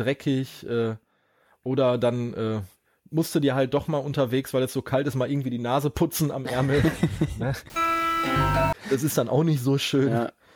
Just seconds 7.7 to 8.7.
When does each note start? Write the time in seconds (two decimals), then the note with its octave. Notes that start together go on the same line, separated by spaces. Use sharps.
7.76 E4 E6 D7 E7
8.23 C3 C4 C#4 E6
8.36 G1 A#5 G6
8.54 F#2 E5 F#6